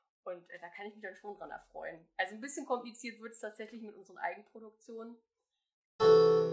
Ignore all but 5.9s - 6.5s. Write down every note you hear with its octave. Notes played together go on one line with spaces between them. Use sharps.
C3 E3 F#4 A4